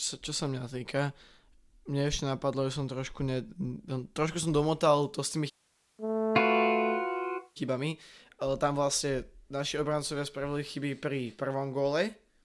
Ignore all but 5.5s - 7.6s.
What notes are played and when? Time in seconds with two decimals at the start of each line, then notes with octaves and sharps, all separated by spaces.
6.01 A3
6.36 F4 F#4 B4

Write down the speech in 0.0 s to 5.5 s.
sa, čo sa mňa týka, mne ešte napadlo, že som trošku, ne, no, trošku som domotal to s tými